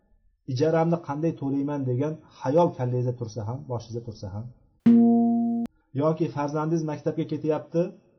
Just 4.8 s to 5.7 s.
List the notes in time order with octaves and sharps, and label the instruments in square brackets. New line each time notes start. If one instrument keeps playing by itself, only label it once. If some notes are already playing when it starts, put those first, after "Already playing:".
[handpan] A#3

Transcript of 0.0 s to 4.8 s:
ijaramni qanday to'layman degan hayol kallangizda tursa ham boshingizda tursa ham